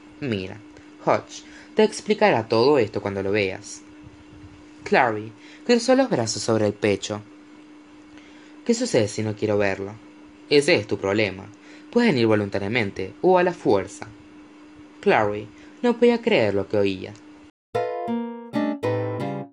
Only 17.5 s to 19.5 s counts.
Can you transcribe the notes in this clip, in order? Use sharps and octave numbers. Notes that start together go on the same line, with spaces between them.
F4 A4 B4 D#5 F5
A#3
G3 A3 C#4 D4 D#5
A2 A3 C4 D#4 G4 B4
C#3 G3 F4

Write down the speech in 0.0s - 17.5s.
Mira, Hodge te explicará todo esto cuando lo veas. Clary cruzó los brazos sobre el pecho. ¿Qué sucede si no quiero verlo? Ese es tu problema. Pueden ir voluntariamente o a la fuerza. Clary no podía creer lo que oía.